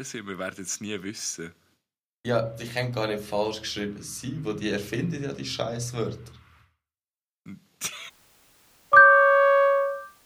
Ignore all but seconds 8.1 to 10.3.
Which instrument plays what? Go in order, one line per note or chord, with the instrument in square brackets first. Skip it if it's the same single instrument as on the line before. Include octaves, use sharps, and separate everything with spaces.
[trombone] C#5 [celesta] D6 G6